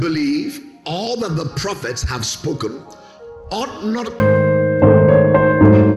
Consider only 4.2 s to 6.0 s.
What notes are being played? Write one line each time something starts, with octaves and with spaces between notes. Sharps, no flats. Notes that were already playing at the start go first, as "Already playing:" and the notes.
Already playing: G#2 D#3 A3 C5
G#2 D#3 A3 C5
C#5
C5
G#2 F#3 A3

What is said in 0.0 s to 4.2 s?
believe all that the prophets have spoken, ought not